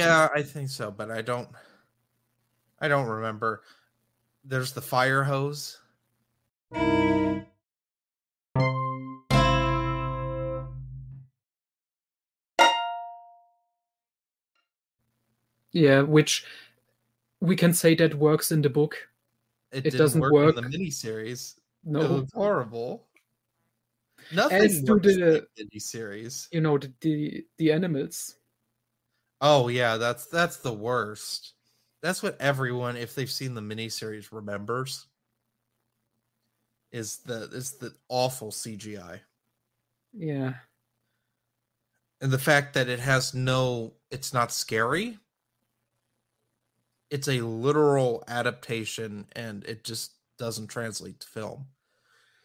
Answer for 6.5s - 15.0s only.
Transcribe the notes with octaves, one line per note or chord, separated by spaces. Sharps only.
C2 G2 D#4 E4 A#4
C3 C6
G#1 C3 C4 E4
F5 A#5